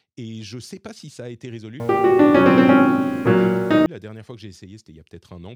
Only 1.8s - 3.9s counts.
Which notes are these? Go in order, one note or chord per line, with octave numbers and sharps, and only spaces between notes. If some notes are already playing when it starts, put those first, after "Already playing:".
Already playing: A#2
G4
F#4
D4
D3 F#3 C#4
C4
C4
C#4
A#2 F#3
D#4